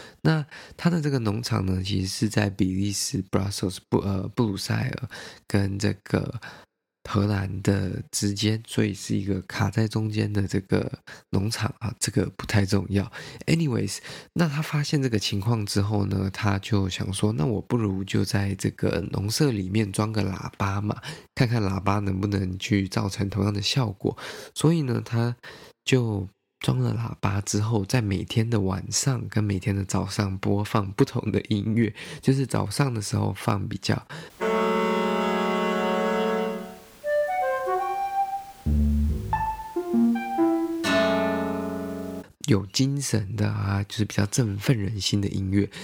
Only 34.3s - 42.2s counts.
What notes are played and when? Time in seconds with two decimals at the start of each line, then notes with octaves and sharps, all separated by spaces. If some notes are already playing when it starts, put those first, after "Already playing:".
34.41 F#3 G#3 A3
37.04 D5
37.28 F#5
37.41 C5
37.66 F#4
37.78 G5
38.66 D2
39.09 G#1
39.33 A5
39.76 F4
39.93 A#3
40.15 G5
40.38 E4
40.84 F#2 G#3 A3 D4